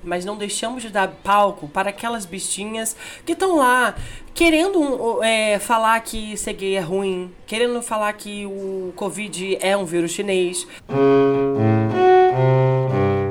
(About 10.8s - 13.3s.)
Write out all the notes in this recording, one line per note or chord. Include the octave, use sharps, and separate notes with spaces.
C#3
A2
F#4
C3
G2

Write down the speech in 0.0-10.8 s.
mas não deixamos de dar palco para aquelas bichinhas que estão lá querendo é, falar que ser gay é ruim, querendo falar que o Covid é um vírus chinês,